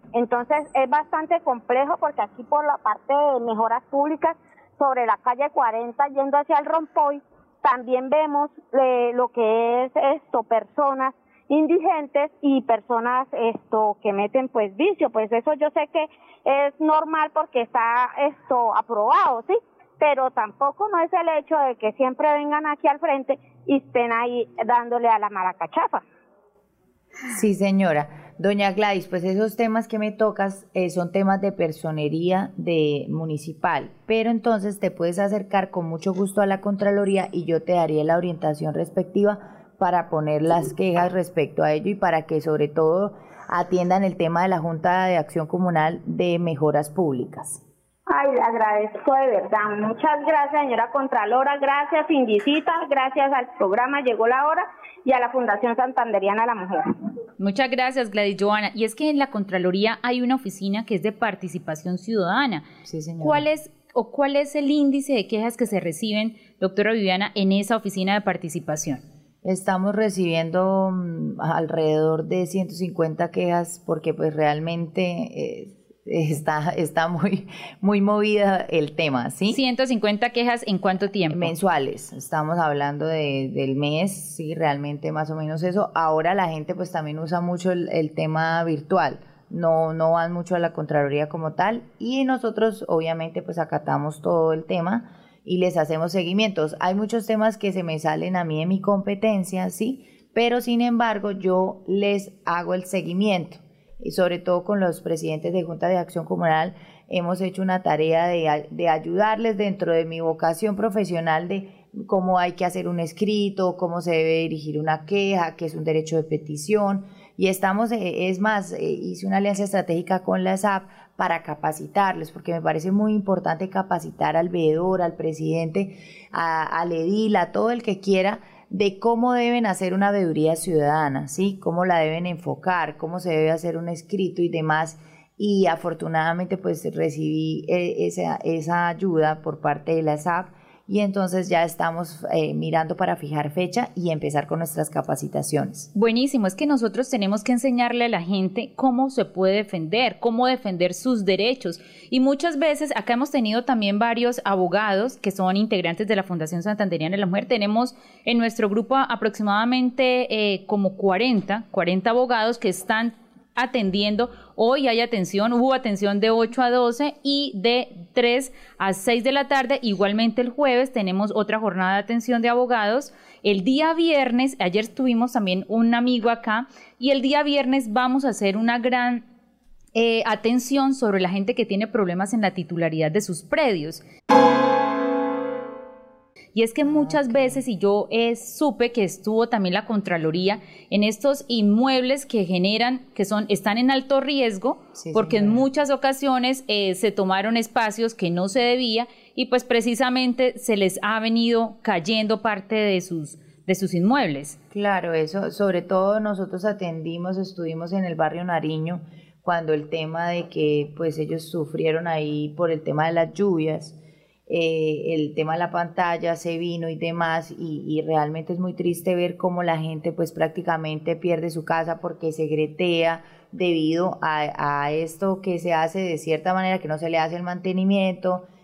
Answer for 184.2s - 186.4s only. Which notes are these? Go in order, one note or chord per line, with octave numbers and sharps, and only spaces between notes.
C#3 A3 B3 C5 G#5 C6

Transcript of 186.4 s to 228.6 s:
Y es que muchas veces, y yo eh, supe que estuvo también la Contraloría en estos inmuebles que generan, que son, están en alto riesgo, porque en muchas ocasiones eh, se tomaron espacios que no se debía y pues precisamente se les ha venido cayendo parte de sus de sus inmuebles. Claro, eso, sobre todo nosotros atendimos, estuvimos en el barrio Nariño, cuando el tema de que pues ellos sufrieron ahí por el tema de las lluvias, eh, el tema de la pantalla se vino y demás y, realmente es muy triste ver cómo la gente pues prácticamente pierde su casa porque se gretea debido a, a esto que se hace de cierta manera que no se le hace el mantenimiento,